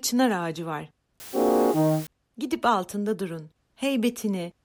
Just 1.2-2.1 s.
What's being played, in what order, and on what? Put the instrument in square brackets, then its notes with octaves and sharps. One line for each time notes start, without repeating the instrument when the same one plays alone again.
[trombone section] A#3 C4 D4 F4 F#4 G#4
D#3